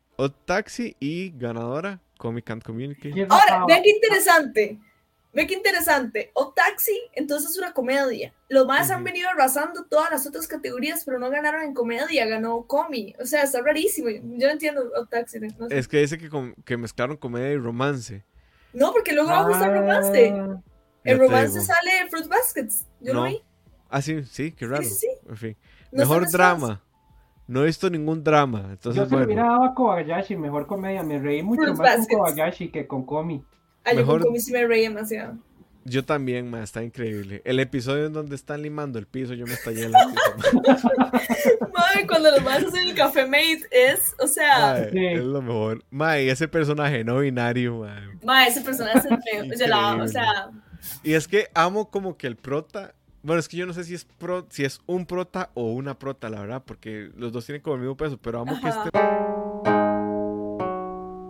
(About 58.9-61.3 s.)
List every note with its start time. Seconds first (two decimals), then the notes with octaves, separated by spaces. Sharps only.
58.94 G3 G#3 G4 A4
59.65 G#2 G#3 D#4 G5
60.60 F#3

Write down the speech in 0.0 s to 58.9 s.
Odd Taxi. Y ganadora Comic Can't Communicate. Ahora, vean qué interesante. Ve qué interesante. O Taxi, entonces una comedia. Los más han venido arrasando todas las otras categorías, pero no ganaron en comedia, ganó Comi. O sea, está rarísimo. Yo no entiendo O Taxi. Es que dice que, que, mezclaron comedia y romance. No, porque luego vamos a romance. Ah. En romance sale Fruit Baskets. Yo lo vi. Ah, sí, sí, qué raro. En fin. Mejor drama. No he visto ningún drama. Entonces, Yo se bueno. miraba a Kobayashi, mejor comedia. Me reí mucho más con Kobayashi que con Comi. Ah, Mejor... yo sí me reí demasiado. Yo también, ma, está increíble. El episodio en donde están limando el piso, yo me estallé en la Madre, cuando los vas a hacer el café mate es, o sea. Es lo mejor. Ma, y ese personaje no binario, ma. Ma, ese personaje es el o sea, o sea. Y es que amo como que el prota. Bueno, es que yo no sé si es pro, si es un prota o una prota, la verdad, porque los dos tienen como el mismo peso, pero amo que este